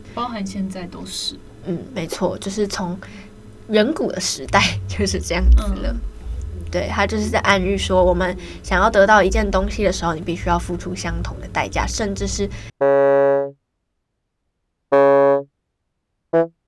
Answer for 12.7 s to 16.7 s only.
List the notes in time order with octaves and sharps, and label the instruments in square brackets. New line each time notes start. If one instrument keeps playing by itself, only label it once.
[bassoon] C#3
C#3
E3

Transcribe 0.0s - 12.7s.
包含现在都是，嗯，没错，就是从远古的时代就是这样子了。嗯、对，他就是在暗喻说，我们想要得到一件东西的时候，你必须要付出相同的代价，甚至是